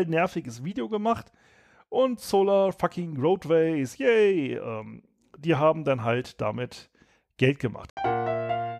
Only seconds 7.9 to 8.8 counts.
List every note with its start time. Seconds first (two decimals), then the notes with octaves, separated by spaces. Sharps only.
7.97 G5
8.04 A#2 F#5
8.26 E5
8.49 F5